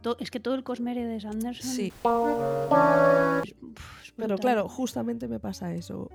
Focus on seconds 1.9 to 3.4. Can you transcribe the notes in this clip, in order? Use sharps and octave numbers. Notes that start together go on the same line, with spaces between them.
A#3
D4
C#3
E3 C#4 D4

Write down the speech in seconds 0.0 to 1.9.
To- es que todo el Cosmere de Sanderson Sí.